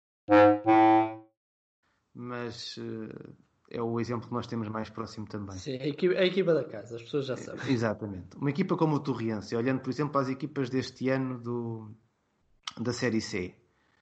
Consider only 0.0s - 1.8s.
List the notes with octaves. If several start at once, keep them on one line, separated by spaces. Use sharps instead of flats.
G#2
A2